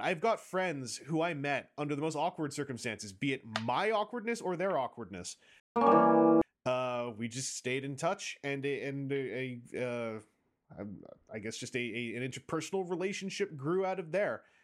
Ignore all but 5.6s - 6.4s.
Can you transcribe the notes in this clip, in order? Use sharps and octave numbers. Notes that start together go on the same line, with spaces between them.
A#3
C#4
G3
E3